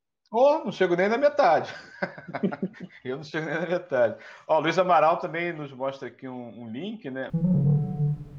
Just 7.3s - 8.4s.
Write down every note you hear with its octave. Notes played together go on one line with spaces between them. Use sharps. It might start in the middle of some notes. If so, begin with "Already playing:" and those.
E3
F#3
C#3
D3